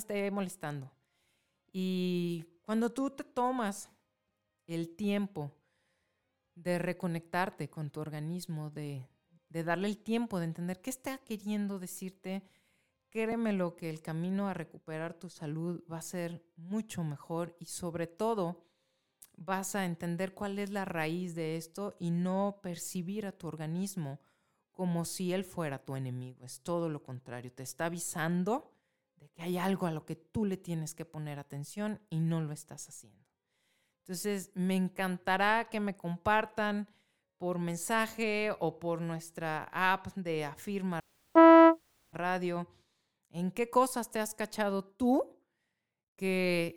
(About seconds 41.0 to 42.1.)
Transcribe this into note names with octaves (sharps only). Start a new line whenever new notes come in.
E4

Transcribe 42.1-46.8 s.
Radio ¿En qué cosas te has cachado tú que